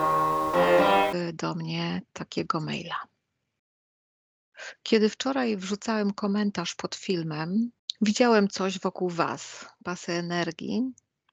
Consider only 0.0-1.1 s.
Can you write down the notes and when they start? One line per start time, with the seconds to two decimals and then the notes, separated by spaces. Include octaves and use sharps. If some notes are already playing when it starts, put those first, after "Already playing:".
Already playing: D#2 D#3
0.53 F2 F3
0.78 G2 G3